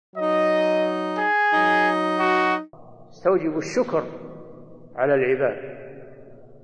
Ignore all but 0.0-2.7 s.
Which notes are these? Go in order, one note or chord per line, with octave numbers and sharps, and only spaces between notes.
F#3 D#4 D#5
G#4
F#3 D#4
F#4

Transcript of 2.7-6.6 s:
يستوجب الشكر على العباد.